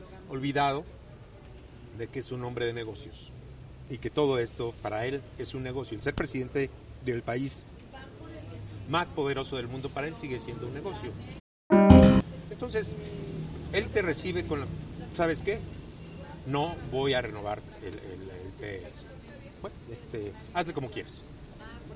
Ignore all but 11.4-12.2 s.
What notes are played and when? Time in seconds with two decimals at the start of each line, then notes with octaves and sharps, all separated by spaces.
11.70 G3 D#4
11.90 E2 F#3 G#3 C4
12.01 F#1 C2 F2